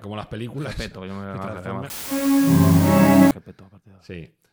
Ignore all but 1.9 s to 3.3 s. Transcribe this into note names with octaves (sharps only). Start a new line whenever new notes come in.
C#4
F#2 A2 C3 E3
F#3 G3 C#4 D#4 C#5 E5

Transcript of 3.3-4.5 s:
Gepeto a partir de ahora. Sí.